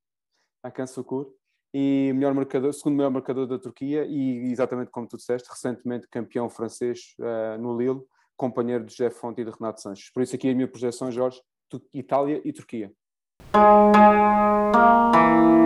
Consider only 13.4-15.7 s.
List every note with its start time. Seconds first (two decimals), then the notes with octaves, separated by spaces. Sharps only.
13.54 G#3
13.94 G#3
14.73 A#3
15.13 E3